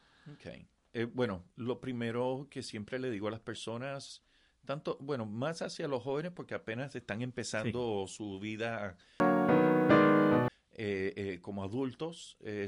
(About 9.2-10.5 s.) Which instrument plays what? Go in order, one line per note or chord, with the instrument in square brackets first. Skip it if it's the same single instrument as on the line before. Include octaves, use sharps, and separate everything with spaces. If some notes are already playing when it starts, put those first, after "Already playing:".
Already playing: [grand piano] D3 F#3 A#3 C#5
D#3 F#3 B3
D#3 G#3 B3 D5
B2